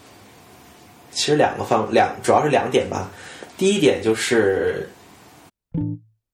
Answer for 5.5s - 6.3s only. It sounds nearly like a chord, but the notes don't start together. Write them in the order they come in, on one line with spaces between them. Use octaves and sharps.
E3 D4 A2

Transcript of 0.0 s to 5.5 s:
其实两个方两主要是两点吧。第一点就是。